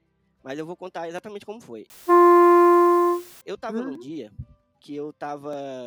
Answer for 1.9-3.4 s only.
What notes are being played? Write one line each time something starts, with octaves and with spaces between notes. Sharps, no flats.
F4